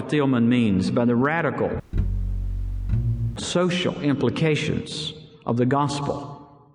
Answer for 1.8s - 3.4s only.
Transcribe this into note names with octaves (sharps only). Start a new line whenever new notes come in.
F#1 F#2
A1 A#2